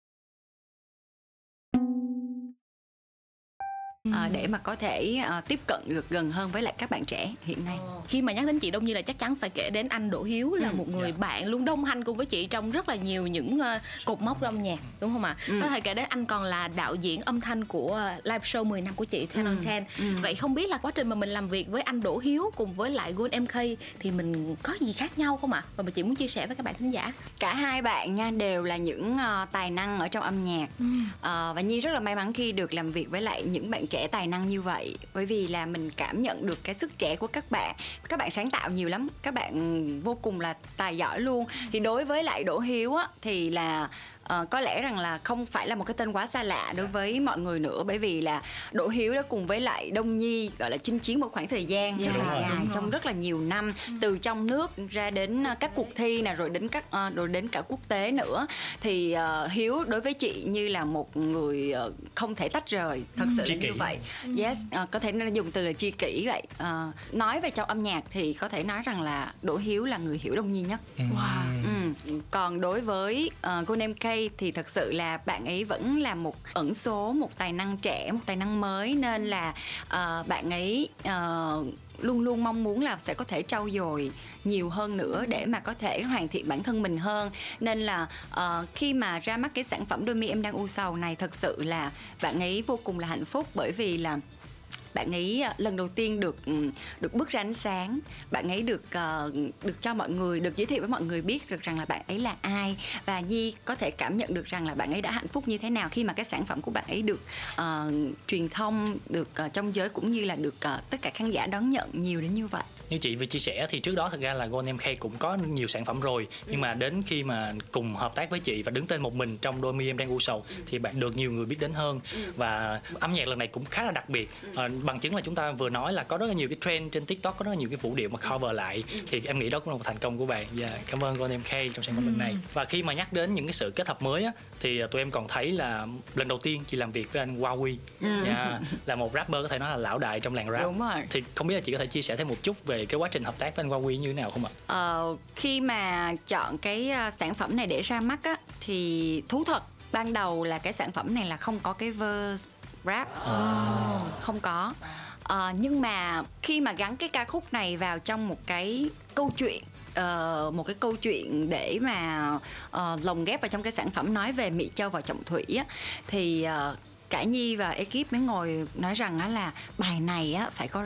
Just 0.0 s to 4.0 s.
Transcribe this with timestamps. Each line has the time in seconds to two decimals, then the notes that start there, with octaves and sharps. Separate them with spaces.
1.74 B3 C4
3.60 G5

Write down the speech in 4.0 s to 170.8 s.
uh, để mà có thể uh, tiếp cận được gần hơn với lại các bạn trẻ hiện nay khi mà nhắc đến chị đông như là chắc chắn phải kể đến anh Đỗ Hiếu là ừ. một người. Dạ. bạn luôn đồng hành cùng với chị trong rất là nhiều những uh, cột mốc âm nhạc đúng không ạ ừ. có thể kể đến anh còn là đạo diễn âm thanh của live show 10 năm của chị Ten on Ten ừ. vậy không biết là quá trình mà mình làm việc với anh Đỗ Hiếu cùng với lại Gold MK thì mình có gì khác nhau không ạ và mà chị muốn chia sẻ với các bạn thính giả cả hai bạn nha đều là những uh, tài năng ở trong âm nhạc ừ. uh, và nhi rất là may mắn khi được làm việc với lại những bạn trẻ tài năng như vậy bởi vì là mình cảm nhận được cái sức trẻ của các bạn. Các bạn sáng tạo nhiều lắm, các bạn vô cùng là tài giỏi luôn. Thì đối với lại đỗ hiếu á, thì là uh, có lẽ rằng là không phải là một cái tên quá xa lạ đối với mọi người nữa bởi vì là Đỗ Hiếu đã cùng với lại Đông Nhi gọi là chinh chiến một khoảng thời gian yeah, rất là dài trong rất là nhiều năm ừ. từ trong nước ra đến ờ, các cuộc thi nè rồi đến các uh, rồi đến cả quốc tế nữa. Thì uh, Hiếu đối với chị như là một người uh, không thể tách rời thật sự là như vậy. Yes uh, có thể dùng từ là chi kỷ vậy. Uh, nói về trong âm nhạc thì có thể nói rằng là Đỗ Hiếu là người hiểu Đông Nhi nhất. Wow. ừ. còn đối với uh, Golden K thì thật sự là bạn ấy vẫn là một ẩn số một tài năng trẻ một tài năng mới. Nên là uh, bạn ấy uh, luôn luôn mong muốn là sẽ có thể trau dồi nhiều hơn nữa để mà có thể hoàn thiện bản thân mình hơn. Nên là uh, khi mà ra mắt cái sản phẩm đôi mi em đang u sầu này thật sự là bạn ấy vô cùng là hạnh phúc bởi vì là bạn ấy à, lần đầu tiên được ừ, được bước ra ánh sáng. Bạn ấy được ờ, được cho mọi người được giới thiệu với mọi người biết được rằng là bạn ấy là ai. Và nhi có thể cảm nhận được rằng là bạn ấy đã hạnh phúc như thế nào khi mà cái sản phẩm của bạn ấy được uh, truyền thông được uh, trong giới cũng như là được uh, tất cả khán giả đón nhận nhiều đến như vậy như chị vừa chia sẻ thì trước đó thật ra là Golden MK cũng có nhiều sản phẩm rồi. Nhưng mà đến khi mà cùng hợp tác với chị và đứng tên một mình trong đôi mi em đang u sầu thì bạn được nhiều người biết đến hơn. Và âm nhạc lần này cũng khá là đặc biệt. À, bằng chứng là chúng ta vừa nói là có rất là nhiều cái trend trên tiktok có rất là nhiều cái vũ điệu mà cover lại. Thì em nghĩ đó cũng là một thành công của bạn. Yeah, dạ, cảm ơn Golden MK trong sản phẩm lần này. Và khi mà nhắc đến những cái sự kết hợp mới á, thì tụi em còn thấy là lần đầu tiên chị làm việc với anh Huawei. Yeah, dạ, là một rapper có thể nói là lão đại trong làng rap. Đúng rồi. thì không biết là chị có thể chia sẻ thêm một chút về về cái quá trình hợp tác với anh Huawei như thế nào không ạ? Ờ, khi mà chọn cái uh, sản phẩm này để ra mắt á thì thú thật ban đầu là cái sản phẩm này là không có cái verse rap oh. không có à, nhưng mà khi mà gắn cái ca khúc này vào trong một cái câu chuyện uh, một cái câu chuyện để mà uh, lồng ghép vào trong cái sản phẩm nói về mỹ châu và trọng thủy á thì uh, cả nhi và ekip mới ngồi nói rằng á là bài này á phải có